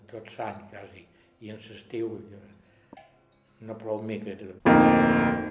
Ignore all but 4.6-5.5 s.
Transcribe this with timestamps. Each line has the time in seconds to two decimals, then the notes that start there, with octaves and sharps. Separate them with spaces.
4.65 D1 F2 A#3 D#4